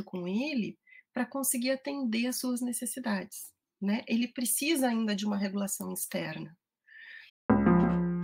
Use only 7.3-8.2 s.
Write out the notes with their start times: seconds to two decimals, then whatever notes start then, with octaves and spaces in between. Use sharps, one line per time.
7.50 C#2
7.66 F3
7.83 F3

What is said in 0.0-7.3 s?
com ele para conseguir atender às suas necessidades. Né? Ele precisa ainda de uma regulação externa.